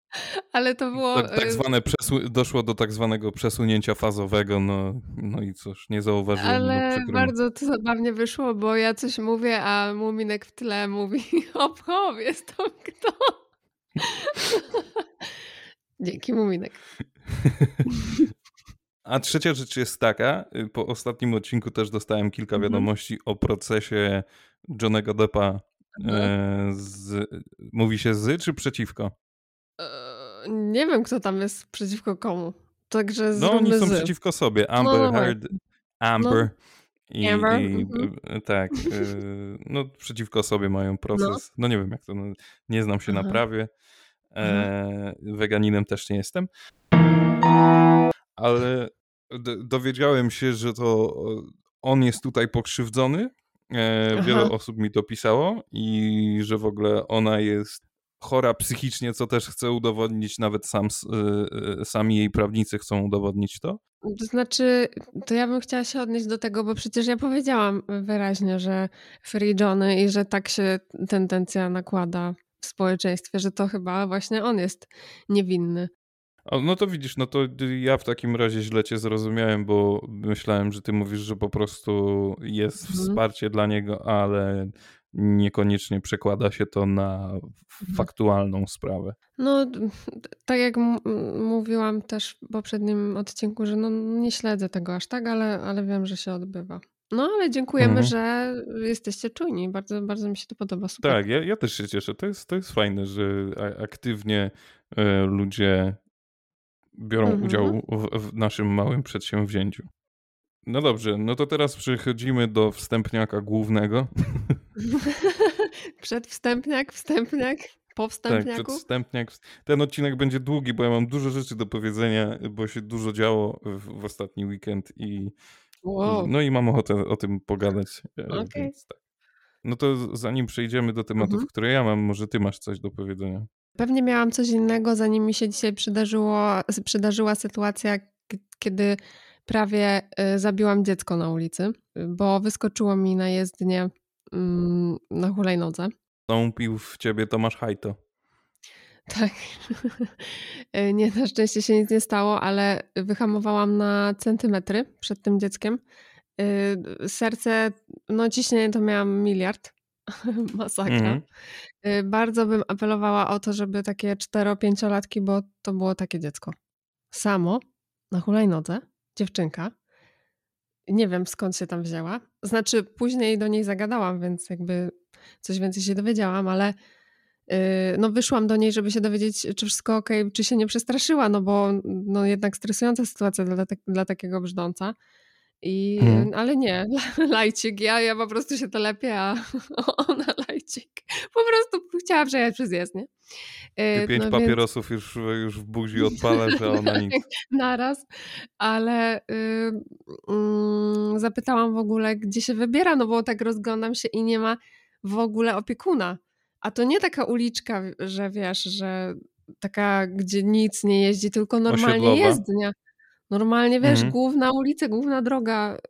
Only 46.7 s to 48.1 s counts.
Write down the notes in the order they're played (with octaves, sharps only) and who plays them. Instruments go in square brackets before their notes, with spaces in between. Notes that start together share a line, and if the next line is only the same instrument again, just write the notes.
[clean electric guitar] E3 A#3 D#4
[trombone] E3 [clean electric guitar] B3 A#5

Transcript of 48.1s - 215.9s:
ale dowiedziałem się, że to on jest tutaj pokrzywdzony. E, wiele osób mi to pisało i że w ogóle ona jest chora psychicznie, co też chce udowodnić, nawet sam, e, e, sami jej prawnicy chcą udowodnić to. To znaczy, to ja bym chciała się odnieść do tego, bo przecież ja powiedziałam wyraźnie, że Free Johnny i że tak się tendencja nakłada w społeczeństwie, że to chyba właśnie on jest niewinny. No to widzisz, no to ja w takim razie źle cię zrozumiałem, bo myślałem, że ty mówisz, że po prostu jest Mhm. wsparcie dla niego, ale niekoniecznie przekłada się to na faktualną sprawę. No, tak jak mówiłam też w poprzednim odcinku, że no, nie śledzę tego aż tak, ale, ale wiem, że się odbywa. No, ale dziękujemy, Mhm. że jesteście czujni. Bardzo, bardzo mi się to podoba. Super. Tak, ja, ja też się cieszę. To jest, to jest fajne, że aktywnie e, ludzie biorą Mhm. udział w, w naszym małym przedsięwzięciu. No dobrze, no to teraz przechodzimy do wstępniaka głównego. Przedwstępniak, wstępniak, po Tak, wstępniaku. przedwstępniak. Ten odcinek będzie długi, bo ja mam dużo rzeczy do powiedzenia, bo się dużo działo w, w ostatni weekend i, Wow. no i mam ochotę o tym pogadać. e. Więc tak. No to zanim przejdziemy do tematów, Mhm. które ja mam, może ty masz coś do powiedzenia. Pewnie miałam coś innego, zanim mi się dzisiaj przydarzyło, przydarzyła sytuacja, kiedy prawie y, zabiłam dziecko na ulicy, bo wyskoczyło mi na jezdnię mm, na hulajnodze. Stąpił w ciebie Tomasz Hajto. Tak. Y, nie, na szczęście się nic nie stało, ale wyhamowałam na centymetry przed tym dzieckiem. Y, Serce, no ciśnienie to miałam miliard. Masakra. Y, Bardzo bym apelowała o to, żeby takie 4-5-latki, bo to było takie dziecko. Samo, na hulajnodze, dziewczynka. Nie wiem skąd się tam wzięła. Znaczy, później do niej zagadałam, więc jakby coś więcej się dowiedziałam, ale yy, no wyszłam do niej, żeby się dowiedzieć, czy wszystko ok, czy się nie przestraszyła, no bo no jednak stresująca sytuacja dla, tak- dla takiego brzdąca. I, Mhm. Ale nie, lajcik, ja, ja po prostu się telepię, a ona lajcik. Po prostu chciała przejechać przez jezdnię. Ty Yy, pięć no więc- papierosów już, już w buzi odpalasz, a ona nic. naraz, ale y, mm, zapytałam w ogóle, gdzie się wybiera, no bo tak rozglądam się i nie ma w ogóle opiekuna. A to nie taka uliczka, że wiesz, że taka, gdzie nic nie jeździ, tylko normalnie Osiedlowa. jezdnia. Normalnie, wiesz, Mhm. główna ulica, główna droga.